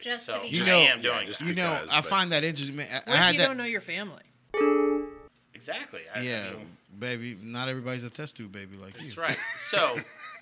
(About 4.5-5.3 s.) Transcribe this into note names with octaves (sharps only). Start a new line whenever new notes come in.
D4 G#4 A4